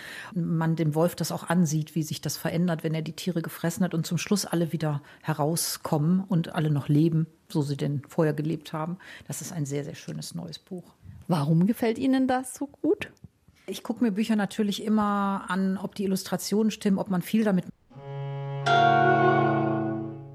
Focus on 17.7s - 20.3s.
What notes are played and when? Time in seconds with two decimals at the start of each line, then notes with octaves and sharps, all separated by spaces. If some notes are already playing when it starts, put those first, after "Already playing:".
17.95 C#3
18.66 A2 F#4 A#4 F5 G5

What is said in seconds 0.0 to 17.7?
Man dem Wolf das auch ansieht, wie sich das verändert, wenn er die Tiere gefressen hat und zum Schluss alle wieder herauskommen und alle noch leben, so sie denn vorher gelebt haben. Das ist ein sehr, sehr schönes neues Buch. Warum gefällt Ihnen das so gut? Ich gucke mir Bücher natürlich immer an, ob die Illustrationen stimmen, ob man viel damit